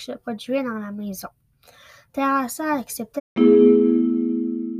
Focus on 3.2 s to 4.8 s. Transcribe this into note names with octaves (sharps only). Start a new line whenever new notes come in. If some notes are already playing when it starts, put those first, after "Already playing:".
A3 B3 E4 G#4